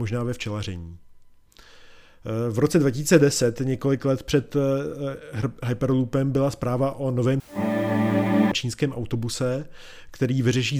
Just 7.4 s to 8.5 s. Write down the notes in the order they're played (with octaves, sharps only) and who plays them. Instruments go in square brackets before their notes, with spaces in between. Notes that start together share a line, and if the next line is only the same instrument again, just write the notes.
[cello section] A2 G3 D4